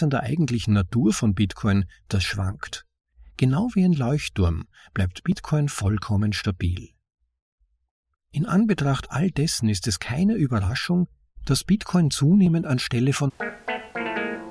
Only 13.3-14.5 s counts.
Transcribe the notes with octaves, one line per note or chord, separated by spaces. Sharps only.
G#3 A#3
A3 B3
A2 F3 A#3
A3
G#3 A#3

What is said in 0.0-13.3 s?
an der eigentlichen Natur von Bitcoin, das schwankt. Genau wie ein Leuchtturm bleibt Bitcoin vollkommen stabil. In Anbetracht all dessen ist es keine Überraschung, dass Bitcoin zunehmend anstelle von